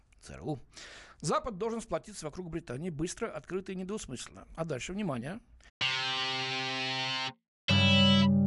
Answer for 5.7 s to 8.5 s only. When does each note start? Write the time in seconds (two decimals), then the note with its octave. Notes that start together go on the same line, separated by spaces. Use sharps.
5.82 C3
7.69 G2 C#3 G3 E4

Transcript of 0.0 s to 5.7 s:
ЦРУ? Запад должен сплотиться вокруг Британии быстро, открыто и недвусмысленно. А дальше, внимание,